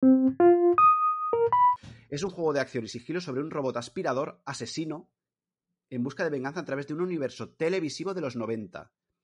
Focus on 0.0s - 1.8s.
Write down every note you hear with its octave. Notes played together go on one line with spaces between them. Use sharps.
C4
F4
D#6
A#4
B5